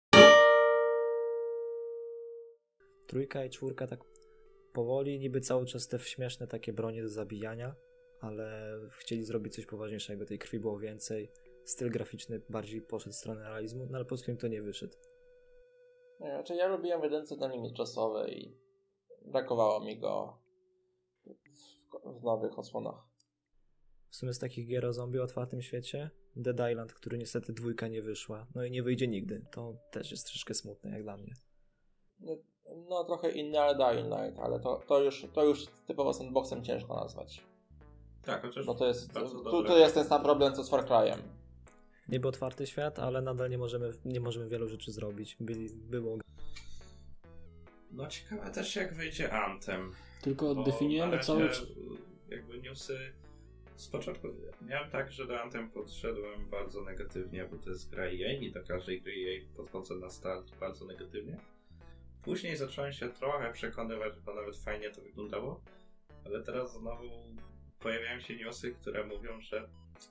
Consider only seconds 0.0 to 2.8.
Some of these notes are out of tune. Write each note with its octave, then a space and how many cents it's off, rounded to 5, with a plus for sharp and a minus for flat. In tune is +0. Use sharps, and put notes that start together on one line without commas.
A#4 +0 D5 +15